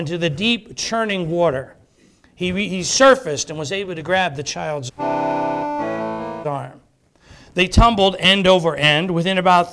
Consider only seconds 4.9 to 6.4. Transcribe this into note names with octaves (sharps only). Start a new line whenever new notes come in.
C3 E3 D4
A2 E3 C#4
A3
A#3